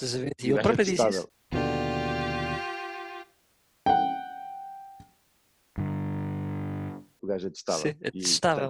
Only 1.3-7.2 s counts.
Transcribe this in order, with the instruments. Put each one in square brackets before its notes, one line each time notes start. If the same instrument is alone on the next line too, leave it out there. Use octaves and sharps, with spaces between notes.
[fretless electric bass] D#2 B2 D3 [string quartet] F4 G4
[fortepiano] F#5 G5
[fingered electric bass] G2 D3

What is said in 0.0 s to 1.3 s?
Estás a ver? O E ele é próprio diz isso.